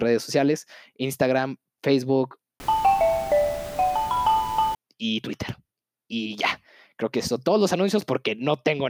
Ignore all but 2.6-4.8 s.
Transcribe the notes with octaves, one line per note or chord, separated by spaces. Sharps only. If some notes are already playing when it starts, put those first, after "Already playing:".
A5
G5
E5
D5
F#5
A5
B5
A5
A5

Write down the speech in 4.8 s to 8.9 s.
y Twitter. Y ya, creo que son todos los anuncios porque no tengo